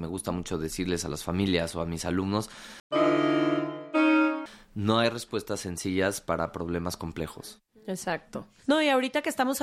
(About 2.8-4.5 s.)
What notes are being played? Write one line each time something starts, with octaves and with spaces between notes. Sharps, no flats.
D3 E3 D#4 F4 D#5
C#4 D#4